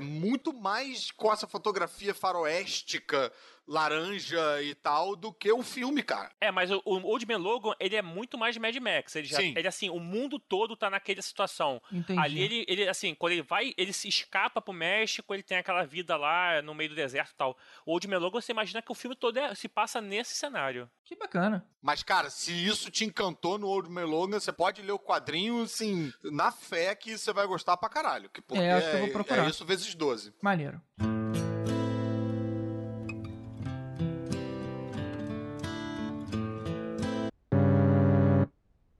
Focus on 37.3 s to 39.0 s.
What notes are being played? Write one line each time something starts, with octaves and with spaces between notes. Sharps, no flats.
G2 C#3